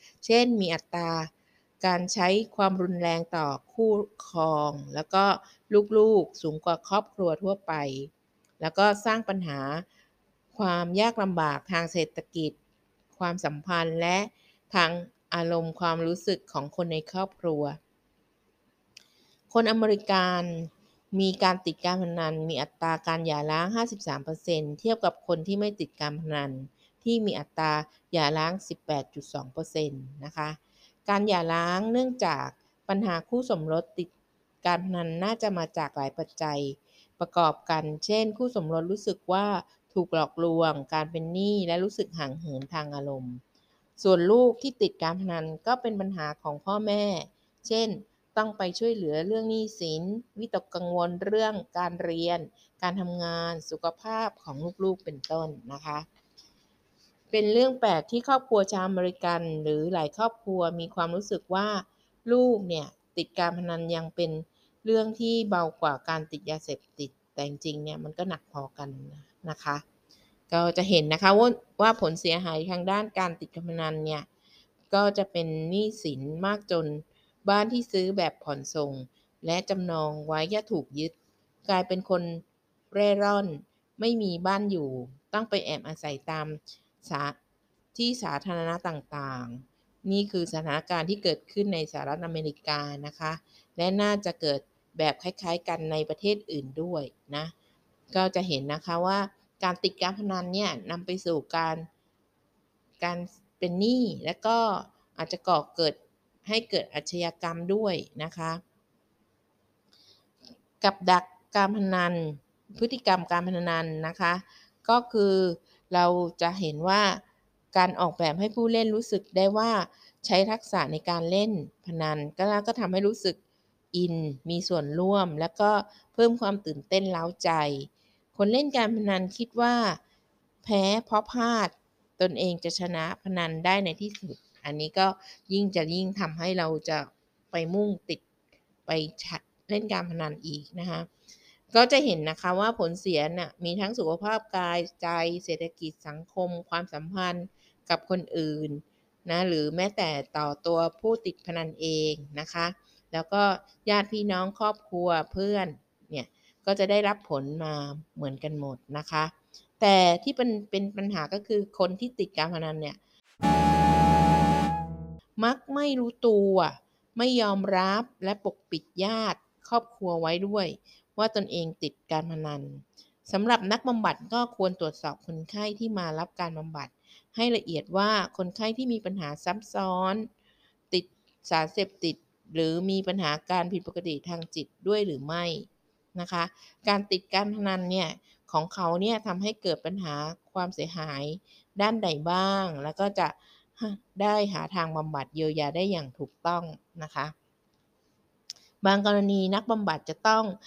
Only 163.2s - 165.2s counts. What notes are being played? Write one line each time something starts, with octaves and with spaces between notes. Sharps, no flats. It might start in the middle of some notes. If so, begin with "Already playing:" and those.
D#2 E3 F#3 A3 D4 G#5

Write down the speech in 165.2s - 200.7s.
มักไม่รู้ตัวไม่ยอมรับและปกปิดญาติครอบครัวไว้ด้วยว่าตนเองติดการพนันสำหรับนักบำบัดก็ควรตรวจสอบคนไข้ที่มารับการบำบัดให้ละเอียดว่าคนไข้ที่มีปัญหาซับซ้อนติดสารเสพติดหรือมีปัญหาการผิดปกติทางจิตด้วยหรือไม่นะคะการติดการพนันเนี่ยของเขาเนี่ยทำให้เกิดปัญหาความเสียหายด้านใดบ้าง แล้วก็จะได้หาทางบำบัดเยียวยาได้อย่างถูกต้องนะคะบางกรณีนักบำบัดจะต้อง